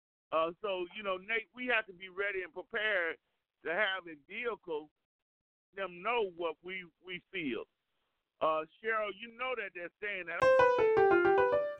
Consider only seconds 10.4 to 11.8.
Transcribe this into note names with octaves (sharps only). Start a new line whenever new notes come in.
C5
B4
A4
G4
F4
G4
B4
D5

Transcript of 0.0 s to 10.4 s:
Uh, so, you know, Nate, we have to be ready and prepared to have a vehicle them know what we, we feel. Uh, Cheryl, you know that they're saying that.